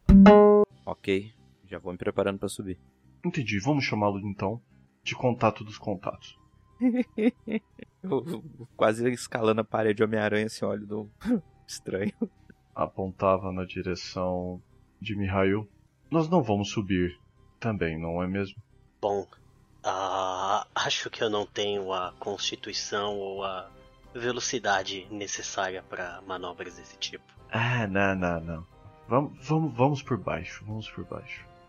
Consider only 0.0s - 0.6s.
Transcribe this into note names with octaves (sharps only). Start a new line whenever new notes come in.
G3
G#3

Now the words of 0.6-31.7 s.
Ok, já vou me preparando para subir. Entendi, vamos chamá-lo então de contato dos contatos. eu, quase escalando a parede Homem-Aranha, assim, olho do estranho. Apontava na direção de Mihail. Nós não vamos subir também, não é mesmo? Bom, Uh, acho que eu não tenho a constituição ou a velocidade necessária para manobras desse tipo. Ah, não, não, não. Vamos, vamos, vamos por baixo, vamos por baixo.